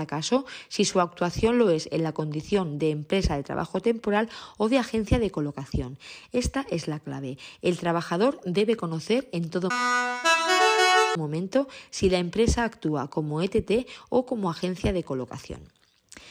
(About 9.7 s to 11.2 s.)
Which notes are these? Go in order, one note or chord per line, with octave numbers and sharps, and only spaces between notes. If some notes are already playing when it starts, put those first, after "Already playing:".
Already playing: B3
E4
F#4
A4
F#4
A4